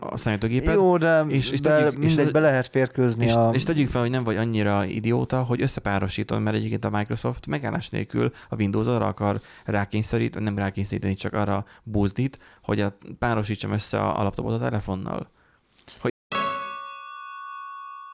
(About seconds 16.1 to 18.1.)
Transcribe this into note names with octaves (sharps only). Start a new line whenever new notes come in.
C#5 E5 C#6 D6 F#6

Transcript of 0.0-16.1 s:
a számítógéped, Jó, de és- és, és be, tegyük- és mindegy, le- be lehet férkőzni és, a... és tegyük fel, hogy nem vagy annyira idióta, hogy összepárosítod, mert egyébként a Microsoft megállás nélkül a Windows arra akar rákényszeríteni, nem rákényszeríteni, csak arra buzdít, hogy a, párosítsam össze a laptopot a telefonnal. Hogy